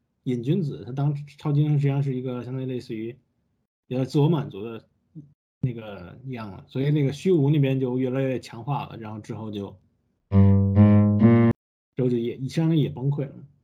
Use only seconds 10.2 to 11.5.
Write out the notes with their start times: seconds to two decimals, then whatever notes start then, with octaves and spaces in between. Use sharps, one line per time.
10.33 G2
10.76 G#2
11.21 A#2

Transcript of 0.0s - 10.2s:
瘾君子，他当超级英雄实际上是一个相当于类似于比较自我满足的那个一样了，所以那个虚无那边就越来越强化了，然后之后就